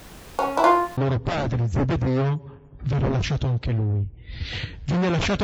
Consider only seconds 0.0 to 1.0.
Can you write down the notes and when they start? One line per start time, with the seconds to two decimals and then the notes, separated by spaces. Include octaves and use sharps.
0.39 C#4
0.57 E4
0.64 F4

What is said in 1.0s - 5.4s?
loro padre, Zebedeo, verrà lasciato anche lui. Viene lasciato